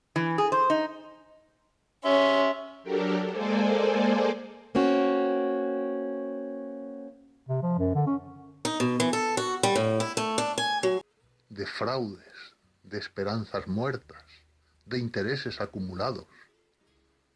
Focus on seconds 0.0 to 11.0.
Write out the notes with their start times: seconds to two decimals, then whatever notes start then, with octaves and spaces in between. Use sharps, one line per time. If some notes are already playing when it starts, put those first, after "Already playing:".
0.16 E3
0.38 G#4
0.52 C5
0.70 D#4
2.05 C#4 E5 C6
2.83 F#3 D4 G4 A4 A#4
3.32 G#3 A#3 G#4 A4 C5 D5
4.75 A#3 C4 C#4 F#4
7.49 C3
7.62 F3
7.78 F#2
7.95 D3
8.07 C#4
8.65 D#4
8.80 B2
9.00 E3
9.13 A4
9.37 F#4
9.63 G3
9.76 A2
10.00 E4
10.17 A3
10.38 D4
10.58 G#5
10.83 F#3